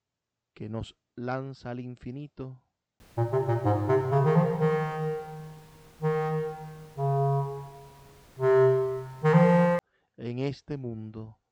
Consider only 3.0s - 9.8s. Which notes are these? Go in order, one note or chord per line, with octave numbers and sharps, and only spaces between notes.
A#2
C3
A#2
G#2
C3
C#3
D#3
F3
D#3
D#3
C#3
C3
D#3
F3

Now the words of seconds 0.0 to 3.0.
que nos lanza al infinito